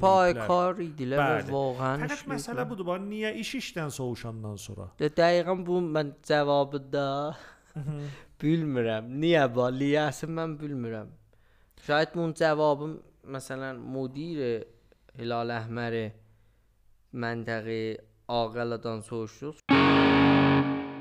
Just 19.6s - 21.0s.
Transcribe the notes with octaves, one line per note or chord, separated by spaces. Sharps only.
C#4 G#4 A#4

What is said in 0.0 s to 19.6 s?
paykar idilər və vağən Fəqət məsələ budur, bax, niyə iş işdən soğuşandan sonra? Dəqiqən bu mən cavabı da bilmirəm. Niyə bu? Liyəsi mən bilmirəm. Şayət bunun cavabı məsələn müdir Hilal Əhməri məntəqi ağaladan soruşduq.